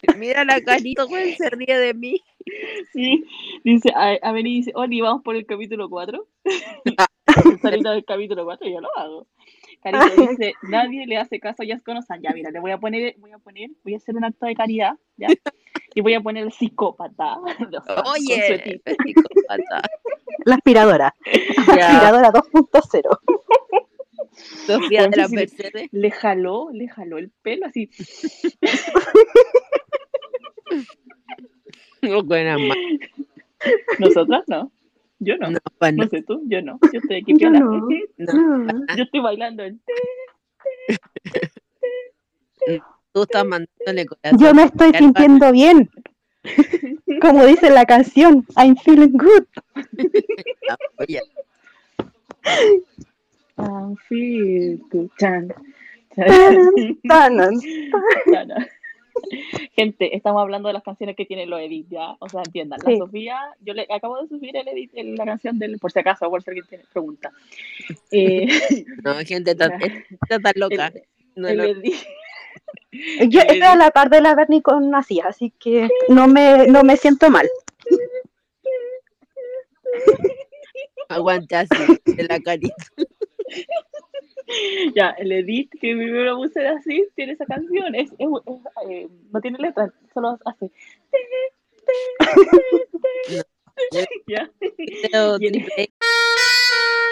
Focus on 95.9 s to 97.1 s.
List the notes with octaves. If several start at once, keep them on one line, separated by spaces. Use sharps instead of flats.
A#4
B4
A#4